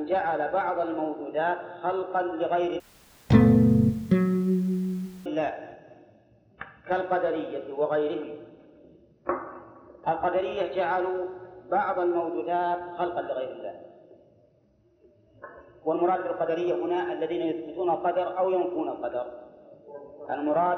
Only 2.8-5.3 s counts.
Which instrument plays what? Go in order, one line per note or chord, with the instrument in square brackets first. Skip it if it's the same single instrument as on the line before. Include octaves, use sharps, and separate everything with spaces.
[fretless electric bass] F#1 A#2 A3 B3
F#3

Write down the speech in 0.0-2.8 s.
جعل بعض الموجودات خلقا لغير